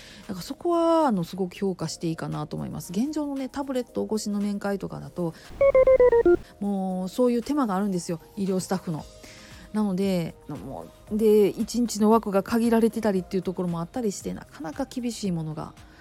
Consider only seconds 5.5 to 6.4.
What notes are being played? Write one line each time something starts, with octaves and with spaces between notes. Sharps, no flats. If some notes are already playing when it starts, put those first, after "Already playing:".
C#5
C5
C5
B4
A#4
F4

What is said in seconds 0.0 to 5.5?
だからそこはあのすごく評価していいかなと思います。現状のねタブレット越しの面会とかだと